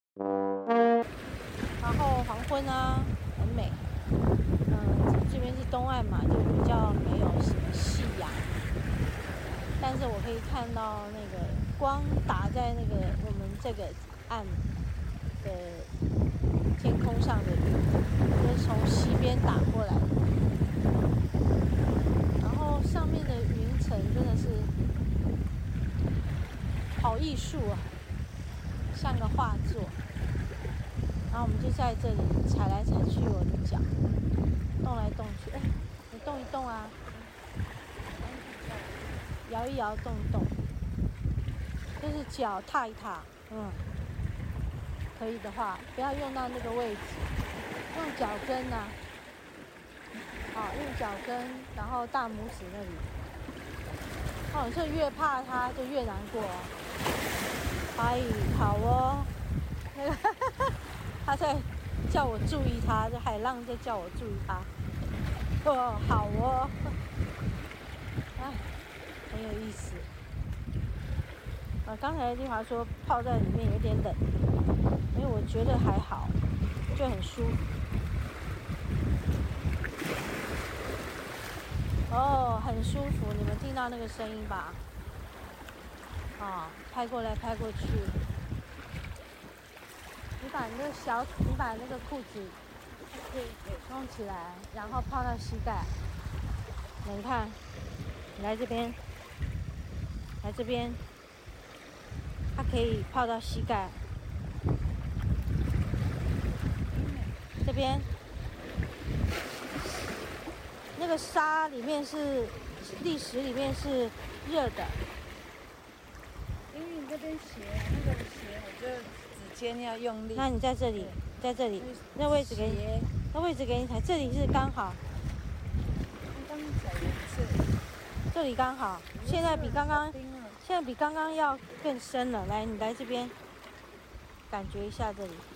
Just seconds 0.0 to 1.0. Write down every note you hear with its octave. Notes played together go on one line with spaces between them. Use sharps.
G2
A#3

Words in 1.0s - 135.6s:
然后黄昏啊，很美。这边是东岸嘛，就比较没有什么夕阳，但是我可以看到那个光打在那个我们这个岸的天空上的云，就是从西边打过来，然后上面的云层真的是好艺术啊，像个画作。然后我们就在这里踩来踩去，我的脚动来动去。哎，你动一动啊，摇一摇，动一动，就是脚踏一踏。嗯，可以的话，不要用到那个位置，用脚跟呐、啊。好，用脚跟，然后大拇指那里。哦，这越怕它就越难过。可以，好哦。那个。他在叫我注意他，这海浪在叫我注意他。哦，好哦，哎，很有意思。啊，刚才丽华说泡在里面有点冷，因为我觉得还好，就很舒服。哦，很舒服，你们听到那个声音吧？啊，拍过来，拍过去。把那个小，你把那个裤子弄起来，然后泡到膝盖。你看，来这边，来这边，它可以泡到膝盖。这边，那个沙里面是礫石，里面是热的。因为你这边斜，那个斜，我就。肩要用力。那你在这里，在这里，那位置给你，那位置给你踩，这里是刚好。刚踩一次。这里刚好，现在比刚刚，现在比刚刚要更深了。来，你来这边，感觉一下这里，